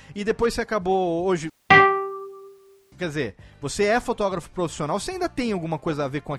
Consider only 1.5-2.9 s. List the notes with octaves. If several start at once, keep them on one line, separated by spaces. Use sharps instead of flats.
G4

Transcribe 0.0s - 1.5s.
e depois você acabou hoje.